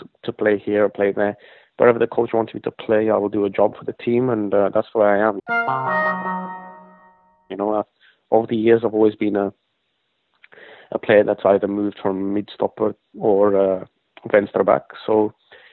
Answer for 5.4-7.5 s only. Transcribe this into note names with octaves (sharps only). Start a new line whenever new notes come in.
A#3 F5
C3
F#3 D#5
F#3
F#3